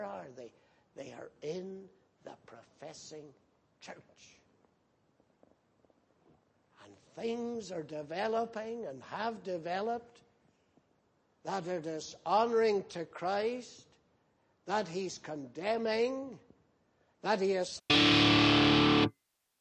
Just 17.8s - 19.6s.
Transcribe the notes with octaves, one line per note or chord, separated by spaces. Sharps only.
A2 D3